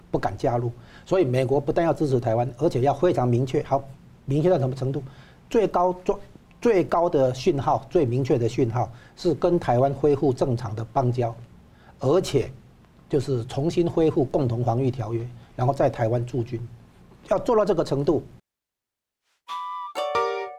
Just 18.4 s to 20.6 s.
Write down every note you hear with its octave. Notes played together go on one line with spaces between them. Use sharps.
B5 D6
A4 C#5 D5 F#5
G4 A#4 D6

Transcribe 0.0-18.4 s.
不敢加入，所以美国不但要支持台湾，而且要非常明确。好，明确到什么程度？最高最最高的讯号、最明确的讯号是跟台湾恢复正常的邦交，而且就是重新恢复共同防御条约，然后在台湾驻军，要做到这个程度，